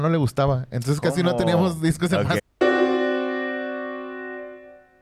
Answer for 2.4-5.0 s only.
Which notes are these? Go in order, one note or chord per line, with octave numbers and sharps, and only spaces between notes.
C4 F#4 D5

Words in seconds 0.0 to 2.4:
no le gustaba. Entonces casi no teníamos discos de